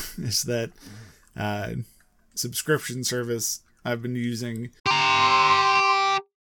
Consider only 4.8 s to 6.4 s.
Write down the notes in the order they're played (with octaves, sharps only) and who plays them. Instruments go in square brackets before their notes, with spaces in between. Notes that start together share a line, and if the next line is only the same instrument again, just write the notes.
[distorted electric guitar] G4 A#5 [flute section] C6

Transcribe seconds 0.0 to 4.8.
is that uh, subscription service I've been using.